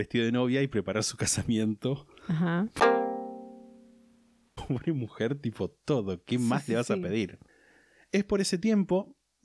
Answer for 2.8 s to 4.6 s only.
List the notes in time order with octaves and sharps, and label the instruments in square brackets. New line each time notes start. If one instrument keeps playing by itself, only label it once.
[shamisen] G3 A#3 C4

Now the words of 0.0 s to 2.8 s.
vestido de novia y preparar su casamiento. Ajá.